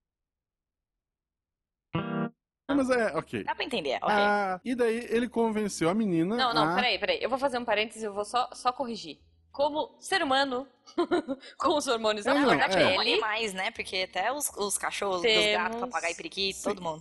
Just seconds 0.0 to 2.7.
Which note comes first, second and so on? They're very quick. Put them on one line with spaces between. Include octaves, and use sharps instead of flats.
E3 G3 A#3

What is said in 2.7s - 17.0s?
Não, mas é, ok. Dá pra entender, ok. Ah, e daí ele convenceu a menina Não, não, a... peraí, peraí. Eu vou fazer um parênteses e eu vou só, só corrigir. Como ser humano, com os hormônios É, não, flor da é. Como pele. animais, né? Porque até os, os cachorros, os Temos- gatos, papagaio, periquito, todo mundo.